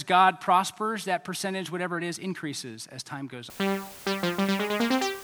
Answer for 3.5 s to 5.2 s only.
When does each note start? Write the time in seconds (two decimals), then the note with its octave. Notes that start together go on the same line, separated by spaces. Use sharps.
3.60 G3
4.06 G3
4.23 F3
4.38 G3
4.48 G3
4.59 G#3
4.70 G#3
4.80 A#3
4.90 C4
5.01 G4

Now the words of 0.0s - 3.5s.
God prospers, that percentage, whatever it is, increases as time goes